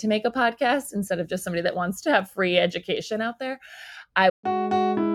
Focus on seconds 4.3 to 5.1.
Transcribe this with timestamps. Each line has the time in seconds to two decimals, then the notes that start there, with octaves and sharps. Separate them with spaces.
4.45 G#3 F#4
4.71 F#4
4.97 E4